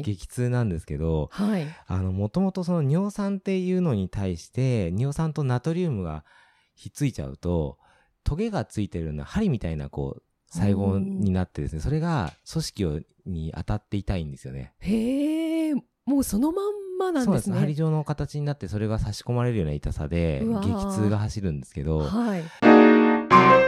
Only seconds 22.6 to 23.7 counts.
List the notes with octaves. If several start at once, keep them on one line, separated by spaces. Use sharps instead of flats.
A#3 D4 D#4 F#4 G#4
C2 F#3 C6 D6
C5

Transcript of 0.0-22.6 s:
激痛なんですけど、はい。あの、もともとその尿酸っていうのに対して、尿酸とナトリウムがひっついちゃうと、トゲがついてるような針みたいなこう、細胞になってですね、それが組織をに当たって痛いんですよね。へえ、もうそのまんまなんそうです。ですね。針状の形になってそれが差し込まれるような痛さで、激ー痛が走るんですけど、はい。